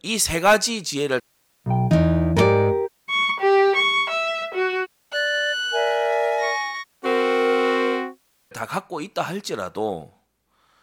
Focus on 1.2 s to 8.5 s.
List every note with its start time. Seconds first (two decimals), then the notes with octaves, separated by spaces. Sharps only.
1.66 B1 G5
1.91 E2 E3 D#4
2.36 G#2 G4 A#4 B4 D5
3.09 C#6
3.40 G4
3.76 C#6
4.10 E5
4.55 F#4
5.13 D5 F#6
5.72 A#4 D5 E5 G#5
6.39 C#6 A#6
7.04 C4 F#4 A#4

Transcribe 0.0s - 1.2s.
이세 가지 지혜를